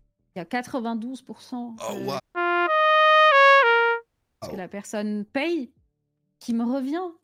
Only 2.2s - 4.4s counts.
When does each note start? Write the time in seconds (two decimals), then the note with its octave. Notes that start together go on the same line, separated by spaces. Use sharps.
2.36 F4
2.68 D#5
3.32 C#5
3.63 A#4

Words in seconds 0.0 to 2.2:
il y a 92% Oh, de wow.